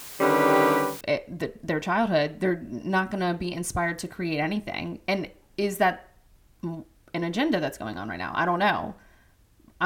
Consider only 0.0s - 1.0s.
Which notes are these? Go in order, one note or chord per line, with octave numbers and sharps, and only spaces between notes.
D3 D#3 G3 C#4 G4 B4